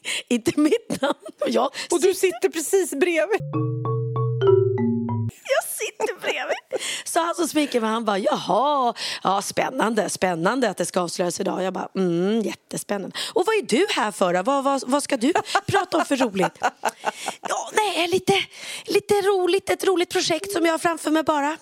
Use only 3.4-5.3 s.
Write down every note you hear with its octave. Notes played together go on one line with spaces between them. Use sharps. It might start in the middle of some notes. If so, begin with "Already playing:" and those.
Already playing: D3
B2 D#4
B2
B2
G4
A2 F#4
A#3
A2